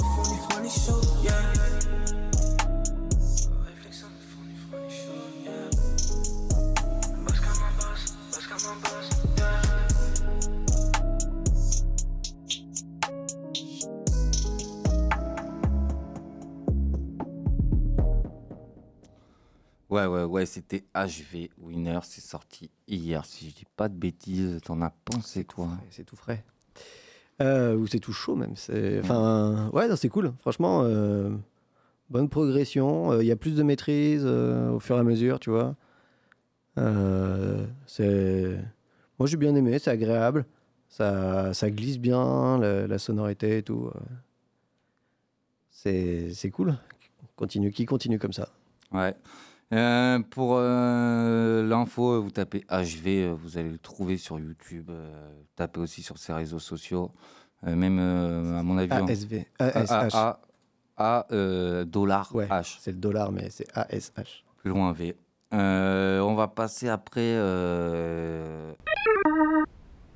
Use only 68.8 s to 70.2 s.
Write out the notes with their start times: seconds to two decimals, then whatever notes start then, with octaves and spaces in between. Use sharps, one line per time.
68.87 D#5
68.96 G#5
69.06 A4
69.16 G4
69.25 D#4